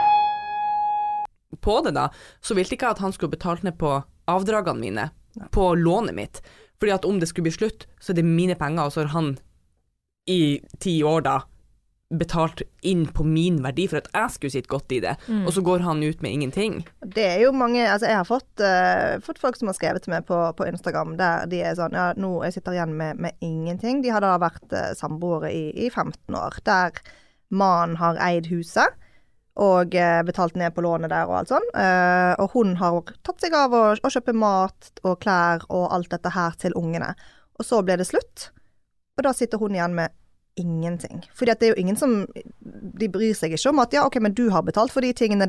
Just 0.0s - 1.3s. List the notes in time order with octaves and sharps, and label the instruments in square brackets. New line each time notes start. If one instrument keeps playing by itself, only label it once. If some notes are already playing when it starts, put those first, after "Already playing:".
Already playing: [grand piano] G#5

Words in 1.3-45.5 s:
på det, da, så ville ikke jeg at han skulle betalt ned på avdragene mine, på lånet mitt. Fordi at om det skulle bli slutt, så er det mine penger, og så har han i ti år da betalt inn på min verdi for at jeg skulle sitte godt i det, og så går han ut med ingenting. Det er jo mange Altså, jeg har fått, uh, fått folk som har skrevet til meg på, på Instagram der de er sånn Ja, nå jeg sitter igjen med, med ingenting. De har da vært uh, samboere i, i 15 år, der mannen har eid huset og uh, betalt ned på lånet der og alt sånn. Og hun har tatt seg av å, å kjøpe mat og klær og alt dette her til ungene. Og så ble det slutt, og da sitter hun igjen med ingenting. Fordi at det er jo ingen som De bryr seg ikke om at ja, ok, men du har betalt for de tingene